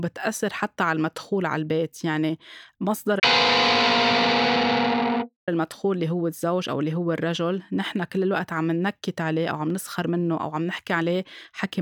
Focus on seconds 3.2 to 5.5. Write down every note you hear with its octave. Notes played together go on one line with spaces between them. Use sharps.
A#3 B3 G#4 B4 C5